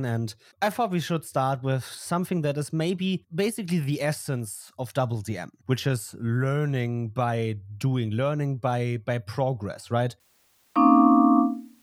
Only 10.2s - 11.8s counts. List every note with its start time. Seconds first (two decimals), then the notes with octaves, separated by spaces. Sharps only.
10.76 A#3 C4 C#4 D#4 F5 D6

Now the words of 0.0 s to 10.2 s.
And I thought we should start with something that is maybe basically the essence of double DM, which is learning by doing, learning by by progress, right?